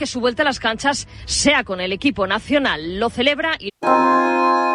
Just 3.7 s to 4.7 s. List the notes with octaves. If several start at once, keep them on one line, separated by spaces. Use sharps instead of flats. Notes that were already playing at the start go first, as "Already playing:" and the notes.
C4 D#4 F4 G#5